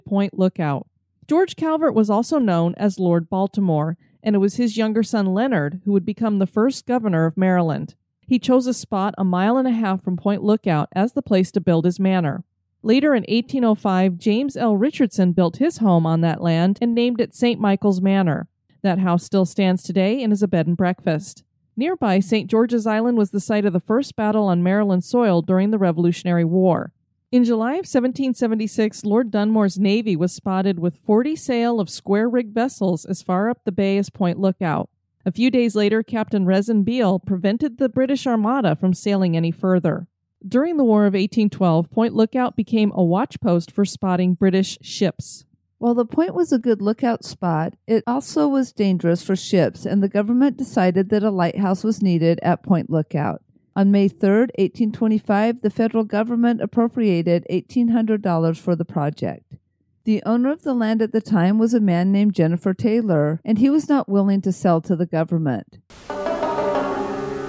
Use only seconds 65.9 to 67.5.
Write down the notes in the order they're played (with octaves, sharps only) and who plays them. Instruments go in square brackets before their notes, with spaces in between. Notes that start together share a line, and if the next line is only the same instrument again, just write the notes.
[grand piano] G3 [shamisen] D4
[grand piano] C#2 [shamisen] E4
[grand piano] C#3 [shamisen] D#4
[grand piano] G3 [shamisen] D4
[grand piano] G3 [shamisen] C#4
[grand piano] C#2
C#3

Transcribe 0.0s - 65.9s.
Point Lookout. George Calvert was also known as Lord Baltimore, and it was his younger son Leonard who would become the first governor of Maryland. He chose a spot a mile and a half from Point Lookout as the place to build his manor. Later in 1805, James L. Richardson built his home on that land and named it St. Michael's Manor. That house still stands today and is a bed and breakfast. Nearby, St. George's Island was the site of the first battle on Maryland soil during the Revolutionary War. In July of 1776, Lord Dunmore's navy was spotted with 40 sail of square rigged vessels as far up the bay as Point Lookout. A few days later, Captain Rezin Beale prevented the British Armada from sailing any further. During the War of 1812, Point Lookout became a watch post for spotting British ships. While the point was a good lookout spot, it also was dangerous for ships, and the government decided that a lighthouse was needed at Point Lookout. On May 3, 1825, the federal government appropriated $1,800 for the project. The owner of the land at the time was a man named Jennifer Taylor, and he was not willing to sell to the government.